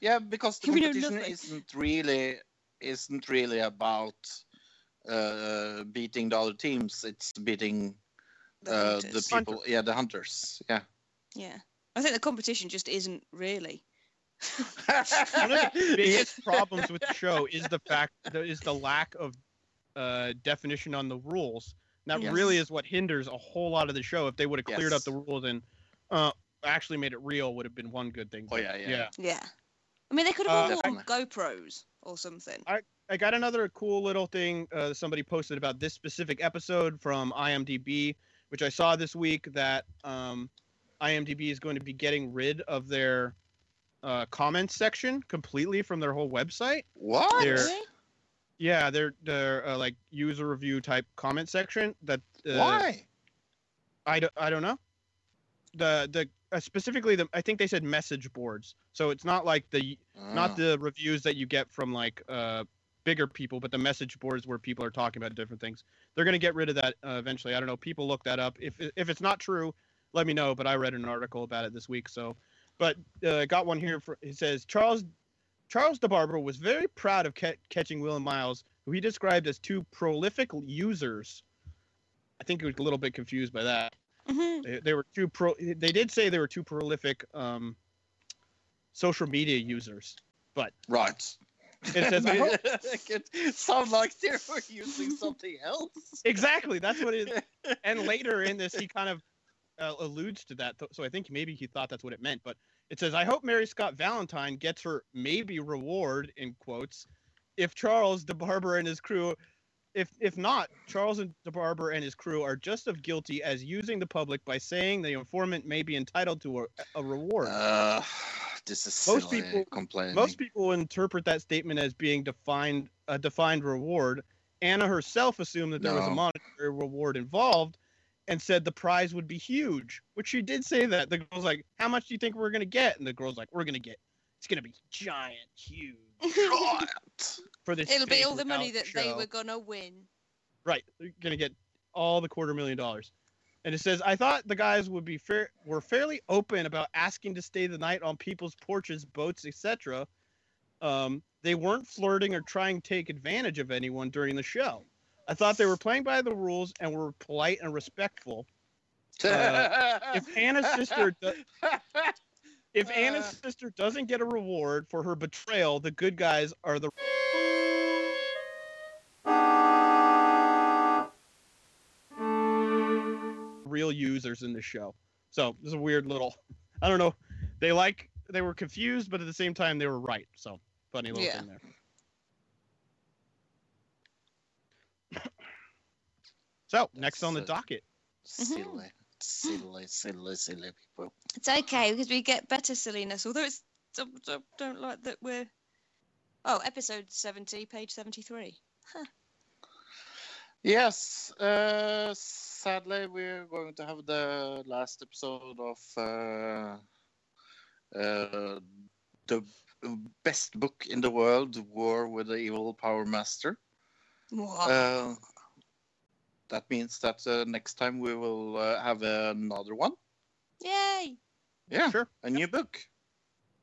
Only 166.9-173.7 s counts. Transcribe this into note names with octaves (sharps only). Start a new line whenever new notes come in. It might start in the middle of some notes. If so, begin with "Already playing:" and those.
C5 C#5
E4
D#5
B3 D4 D#4 G4 G#4
A3 D4